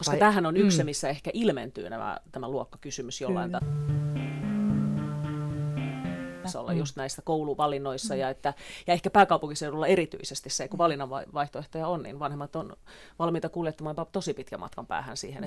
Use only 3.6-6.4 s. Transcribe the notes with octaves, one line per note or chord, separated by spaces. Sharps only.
D3
D3
C4
G#3
D3
D3
D3
D3
C4
F3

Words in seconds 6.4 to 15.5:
tasolla, mm. just näissä kouluvalinnoissa, mm. ja, että, ja ehkä pääkaupunkiseudulla erityisesti se, kun valinnan vaihtoehtoja on, niin vanhemmat on valmiita kuljettamaan tosi pitkän matkan päähän siihen, mm.